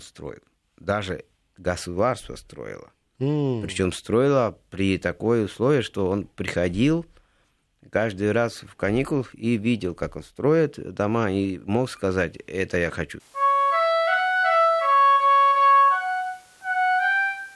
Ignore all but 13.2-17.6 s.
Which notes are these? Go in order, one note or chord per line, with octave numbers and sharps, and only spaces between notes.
C#5
E5
F#5
E5
C#5
C#5
C#5
F#5
F#5
G5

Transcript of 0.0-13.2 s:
строил, даже государство строило. Mm. Причем строило при такой условии, что он приходил каждый раз в каникулах и видел, как он строит дома, и мог сказать, это я хочу